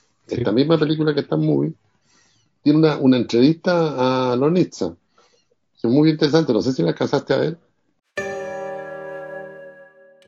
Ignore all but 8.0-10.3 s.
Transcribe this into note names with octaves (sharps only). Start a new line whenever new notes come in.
D#2 G3 G4 C#5 D5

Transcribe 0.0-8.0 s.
esta misma película que está en Movie, tiene una, una entrevista a Lonitza. Es muy interesante, no sé si la alcanzaste a ver.